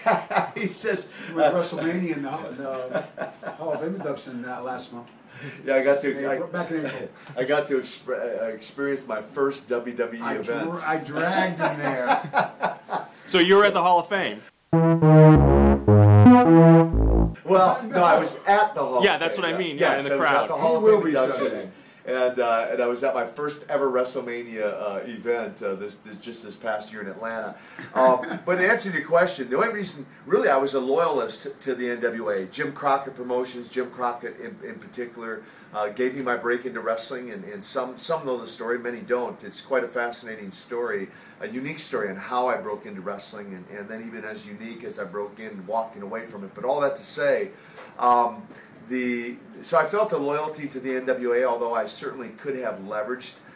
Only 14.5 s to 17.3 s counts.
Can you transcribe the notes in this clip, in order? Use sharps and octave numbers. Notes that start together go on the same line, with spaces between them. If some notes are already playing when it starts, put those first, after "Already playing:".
E3
D#3
C#2
G#2
B3
E3
A1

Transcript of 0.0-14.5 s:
he says, with WrestleMania in the, the Hall of Fame induction uh, last month. yeah, I got to. I, April- back in April. I got to expre- uh, experience my first WWE I, event. dra- I dragged him there. So you were at the Hall of Fame.